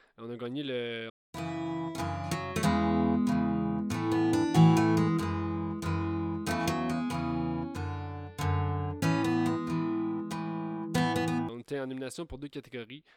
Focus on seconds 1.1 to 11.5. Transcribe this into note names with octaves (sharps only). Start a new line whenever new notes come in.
F#2 C#3 E3 E4
C#4
F#2 C#3 E3 D4
F#3
A3
E2 C#3 E3 G#3
E2 C#3 E3
A2 E3 A3
B3
D4
A2 E3 F#4
A3
G#3
F#2 E3 G#3
F#2 E3 G#3
E2 C#3 E3 A3
F#3
G#3
E2 C#3 E3 C#4
F#2 D3 D4
F#2 D3
A2 E3 C#4
B3
G#3
A2 E3
A2 E3
A2 E3 B3
B3
B3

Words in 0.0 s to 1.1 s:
On a gagné le.